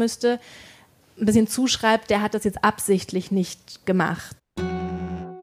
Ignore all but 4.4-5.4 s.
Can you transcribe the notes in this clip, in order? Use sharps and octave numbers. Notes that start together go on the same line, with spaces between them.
E2 F3 F#3 F#4 F#5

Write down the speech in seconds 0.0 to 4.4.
müsste, ein bisschen zuschreibt, der hat das jetzt absichtlich nicht gemacht.